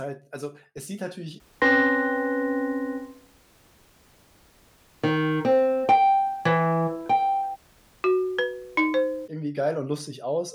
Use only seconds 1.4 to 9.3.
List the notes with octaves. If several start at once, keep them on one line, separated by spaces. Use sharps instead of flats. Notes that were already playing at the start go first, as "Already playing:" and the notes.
C4 C#4 B4 C6 A#6
D#3
C4
G5
E3
G5
F#4
B4
D#4
C5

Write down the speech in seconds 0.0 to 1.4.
halt, also es sieht natürlich